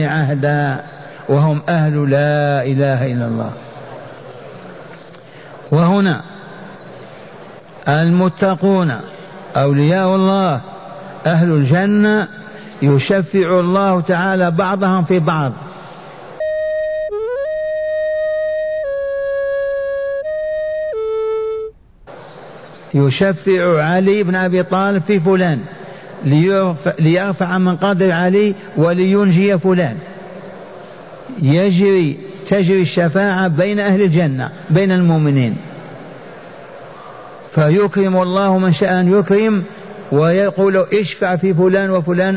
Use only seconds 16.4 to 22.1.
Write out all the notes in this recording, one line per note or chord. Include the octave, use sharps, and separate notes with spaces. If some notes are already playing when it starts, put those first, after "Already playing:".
Already playing: D#5
G#4
A4
B4
C#5
D#5
C#5
D#5
A4